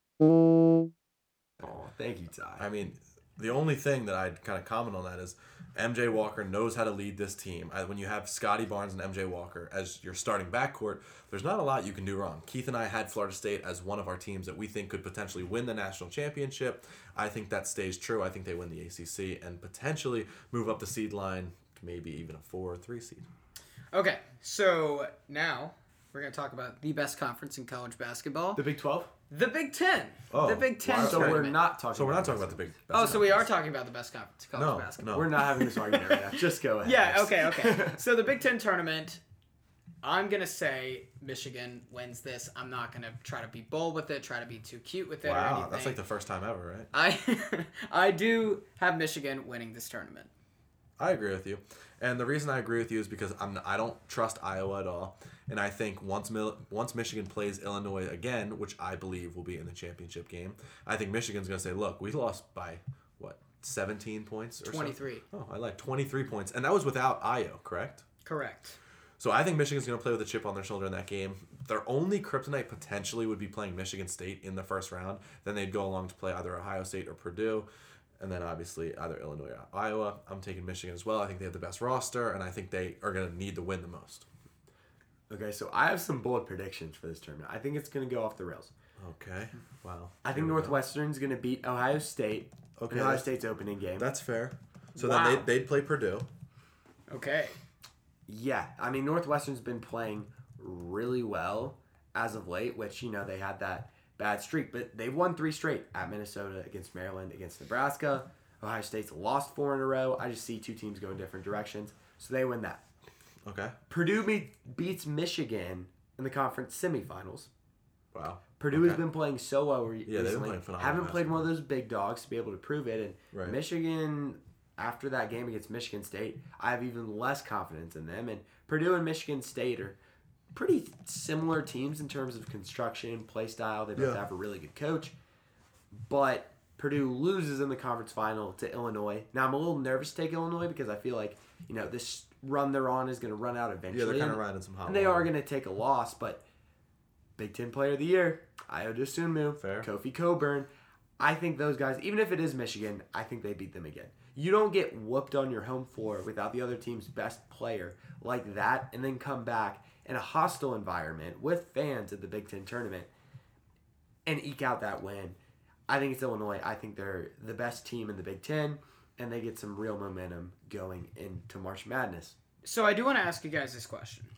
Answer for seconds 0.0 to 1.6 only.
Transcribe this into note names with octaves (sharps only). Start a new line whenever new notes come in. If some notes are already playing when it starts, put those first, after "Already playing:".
D#3
E3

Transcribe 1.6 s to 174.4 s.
Oh, thank you, Ty. I mean, the only thing that I'd kind of comment on that is MJ Walker knows how to lead this team. I, when you have Scotty Barnes and MJ Walker as your starting backcourt, there's not a lot you can do wrong. Keith and I had Florida State as one of our teams that we think could potentially win the national championship. I think that stays true. I think they win the ACC and potentially move up the seed line, maybe even a four or three seed. Okay, so now we're going to talk about the best conference in college basketball, The Big 12? the Big Ten. Oh, the Big Ten. wow. So we're not talking So we're not talking about the big. Oh, so we are talking about the best conference in college No, basketball. no. We're not having this argument right now. Just go ahead. Yeah, okay, okay. so the Big Ten tournament, I'm gonna say Michigan wins this. I'm not gonna try to be bold with it, try to be too cute with it or Wow, anything. that's like the first time ever, right? I I do have Michigan winning this tournament. I agree with you, and the reason I agree with you is because I'm I don't trust Iowa at all, and I think once Mil- once Michigan plays Illinois again, which I believe will be in the championship game, I think Michigan's gonna say, look, we lost by what 17 points or so?" 23. Oh, I like 23 points, and that was without Ayo, correct? Correct. So I think Michigan's going to play with a chip on their shoulder in that game. Their only kryptonite potentially would be playing Michigan State in the first round. Then they'd go along to play either Ohio State or Purdue. And then obviously either Illinois or Iowa. I'm taking Michigan as well. I think they have the best roster, and I think they are going to need to win the most. Okay, so I have some bold predictions for this tournament. I think it's going to go off the rails. Okay. Wow. I think Here we go. Northwestern's going to beat Ohio State. Okay, in Ohio State's opening game. That's fair. So Wow. then they'd, they'd play Purdue. Okay. Yeah, I mean Northwestern's been playing really well as of late, which you know they had that bad streak, but they've won three straight at Minnesota, against Maryland, against Nebraska. Ohio State's lost four in a row. I just see two teams going different directions, so they win that. Okay. Purdue be- beats Michigan in the conference semifinals. Wow. Purdue has been playing so well re- they've been recently. playing phenomenal Haven't played one of those big dogs to be able to prove it. And Right. Michigan, after that game against Michigan State, I have even less confidence in them. And Purdue and Michigan State are pretty similar teams in terms of construction, play style. They both Yeah. have a really good coach. But Purdue loses in the conference final to Illinois. Now I'm a little nervous to take Illinois because I feel like you know this run they're on is going to run out eventually. Yeah, they're kind of riding some hot and they are going to take a loss, but Big Ten Player of the Year, Ayo Dosunmu, Fair. Kofi Cockburn. I think those guys, even if it is Michigan, I think they beat them again. You don't get whooped on your home floor without the other team's best player like that, and then come back in a hostile environment with fans at the Big Ten tournament and eke out that win. I think it's Illinois. I think they're the best team in the Big Ten, and they get some real momentum going into March Madness. So I do want to ask you guys this question.